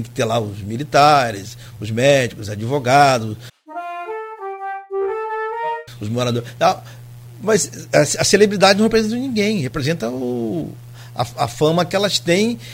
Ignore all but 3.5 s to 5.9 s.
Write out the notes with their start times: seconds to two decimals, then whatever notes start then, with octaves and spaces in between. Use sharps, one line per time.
3.66 D#4
3.74 F4
4.06 A4
4.36 A4
4.40 G4
4.57 G4
4.90 G4
5.00 A#4
5.07 A4
5.28 A4
5.51 A#4
5.63 D#5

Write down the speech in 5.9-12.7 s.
os moradores. Tal, mas a, a celebridade não representa ninguém, representa o, a, a fama que elas têm